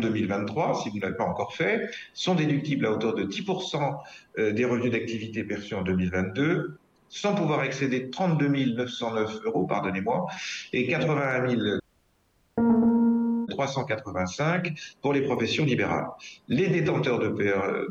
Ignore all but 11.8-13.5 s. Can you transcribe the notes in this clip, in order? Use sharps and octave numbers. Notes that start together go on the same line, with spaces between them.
A#3
A3
A#3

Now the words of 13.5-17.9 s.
385 pour les professions libérales. Les détenteurs de PER,